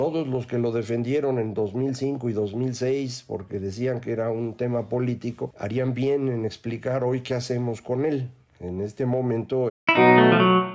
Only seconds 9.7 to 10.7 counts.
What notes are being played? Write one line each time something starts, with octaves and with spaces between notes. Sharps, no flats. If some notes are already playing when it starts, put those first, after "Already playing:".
E4
B2 F#3 B3 D#4
A3
F3
F#3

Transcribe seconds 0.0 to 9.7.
todos los que lo defendieron en 2005 y 2006 porque decían que era un tema político, harían bien en explicar hoy qué hacemos con él. En este momento